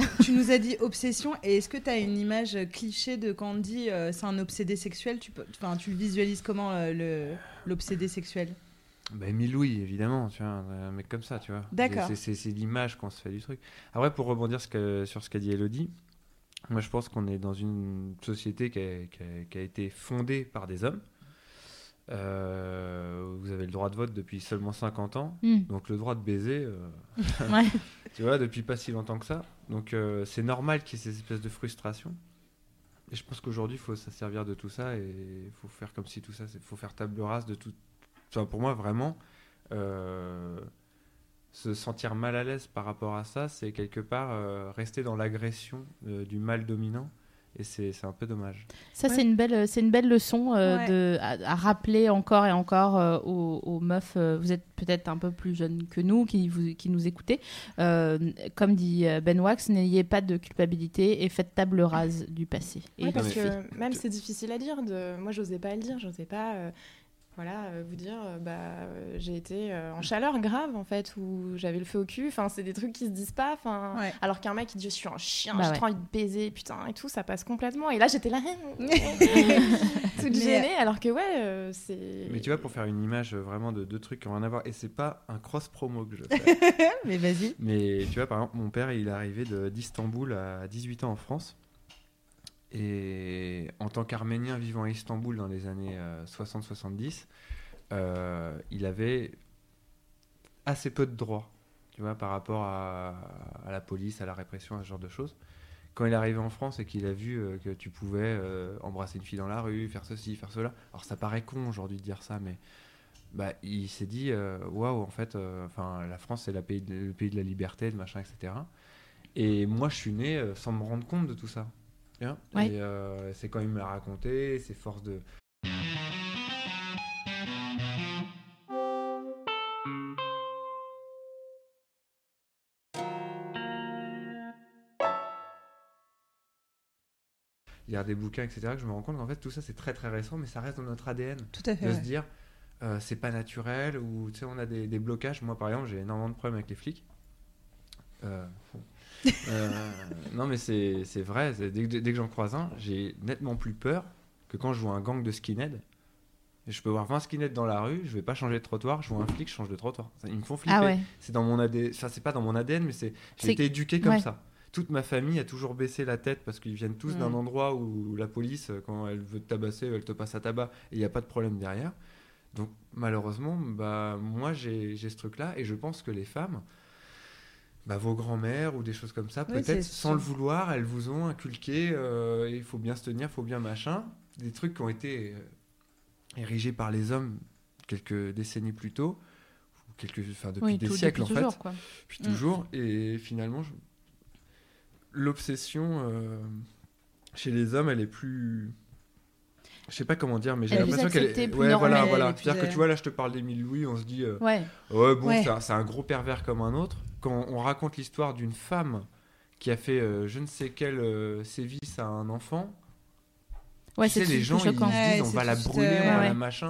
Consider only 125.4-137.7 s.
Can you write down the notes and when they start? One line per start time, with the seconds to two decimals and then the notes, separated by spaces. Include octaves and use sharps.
125.64 F#2
125.81 E3
125.96 D#3
126.11 F#3
126.36 B3
126.49 C4
126.67 F#3
126.98 G#5
127.26 G3
127.46 B2
127.79 B2
127.97 F3
128.69 C4 G4
129.47 A4
129.85 C#3
130.18 C5
132.94 D#3 F3 F#3
133.56 A#3
135.00 C#5 E5 A5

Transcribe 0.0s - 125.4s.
tu nous as dit obsession. Et est-ce que tu as une image cliché de quand on dit euh, c'est un obsédé sexuel? Tu, peux... enfin, tu le visualises comment euh, le... l'obsédé sexuel? Bah, Émile Louis, évidemment, tu vois, un mec comme ça, tu vois. D'accord. C'est- C'est c'est l'image qu'on se fait du truc. Après, pour rebondir ce que- sur ce qu'a dit Elodie, moi je pense qu'on est dans une société qui a, qui a- qui a été fondée par des hommes. Euh, vous avez le droit de vote depuis seulement 50 ans, Hmm. donc le droit de baiser, euh, Ouais. tu vois, depuis pas si longtemps que ça. Donc euh, c'est normal qu'il y ait ces espèces de frustrations. Et je pense qu'aujourd'hui, il faut se servir de tout ça et il faut faire comme si tout ça, il faut faire table rase de tout. Enfin, pour moi, vraiment, se sentir mal à l'aise par rapport à ça, c'est quelque part euh, rester dans l'agression euh, du mal dominant. Et c'est c'est un peu dommage. Ça, Ouais. c'est une belle, c'est une belle leçon euh, Ouais. de, à, à rappeler encore et encore euh, aux, aux meufs. euh, vous êtes peut-être un peu plus jeunes que nous, qui, vous, qui nous écoutez. Euh, comme dit Ben Wax, n'ayez pas de culpabilité et faites table rase du passé. Et Oui, des parce que même c'est difficile à dire. De... Moi, j'osais pas le dire. J'osais pas, euh, voilà, euh, vous dire, euh, bah, euh, j'ai été en chaleur grave en fait, où j'avais le feu au cul. Enfin, c'est des trucs qui se disent pas. Enfin, Ouais. alors qu'un mec qui dit je suis un chien, Bah j'ai ouais. trop envie de baiser, putain et tout, ça passe complètement. Et là, j'étais là, toute Mais- gênée, alors que ouais, euh, c'est. Mais tu vois, pour faire une image vraiment de deux trucs qui n'ont rien à voir, et c'est pas un cross promo que je fais. Mais vas-y. Mais tu vois, par exemple, mon père, il est arrivé de- d'Istanbul à 18 ans en France. Et en tant qu'Arménien vivant à Istanbul dans les années euh, 60-70, euh, il avait assez peu de droits, tu vois, par rapport à, la police, à la répression, à ce genre de choses. Quand il est arrivé en France et qu'il a vu euh, que tu pouvais euh, embrasser une fille dans la rue, faire ceci, faire cela, alors ça paraît con aujourd'hui de dire ça, mais bah, il s'est dit euh, waouh, en fait, euh, enfin, la France c'est le pays de la liberté, de machin, etc. Et moi, je suis né euh, sans me rendre compte de tout ça. Ouais. Et euh, c'est quand il me l'a raconté, c'est force de